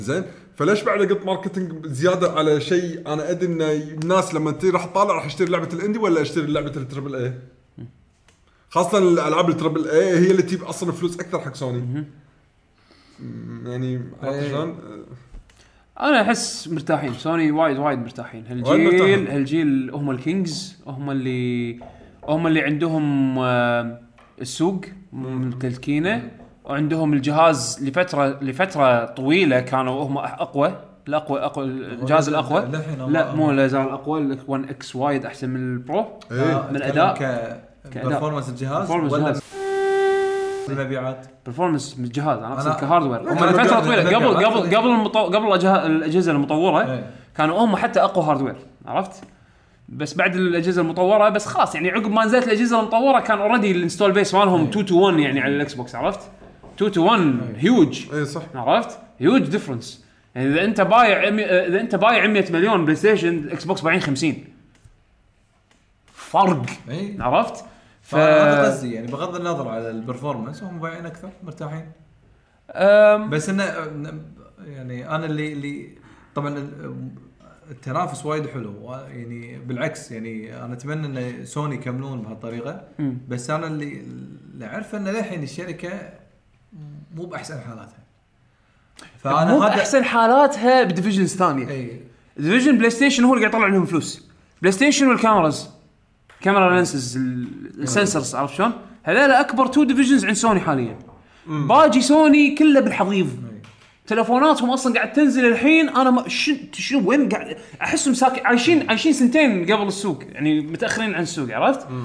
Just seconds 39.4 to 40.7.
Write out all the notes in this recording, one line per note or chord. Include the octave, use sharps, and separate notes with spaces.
G4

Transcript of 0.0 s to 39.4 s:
زين فليش بعد اقط marketing زيادة على شيء أنا أدري إن الناس لما تجي راح تطالع راح اشتري لعبة ال indie ولا اشتري لعبة ال triple A خاصة الالعاب ال triple A هي اللي تجيب أصلا فلوس أكثر حق سوني. يعني عرفت إيه. شلون؟ أنا أحس مرتاحين. سوني وايد وايد مرتاحين. هالجيل. هالجيل هم ال kings هم اللي هم اللي عندهم آه، السوق ممتلكينه وعندهم الجهاز لفتره لفترة طويلة كانوا هم أقوى الاقوى اقوى الجهاز الأقوى لا مو لا زال أقوى ال One X وايد أحسن من ال Pro إيه. من أداء. ك. performance الجهاز ولا.